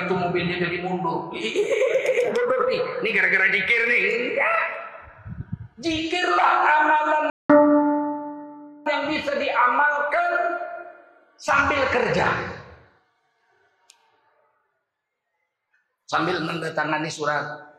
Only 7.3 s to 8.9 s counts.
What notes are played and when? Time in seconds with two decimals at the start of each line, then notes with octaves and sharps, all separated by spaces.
7.50 D4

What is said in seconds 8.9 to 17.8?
yang bisa diamalkan sambil kerja. Sambil mendatangani surat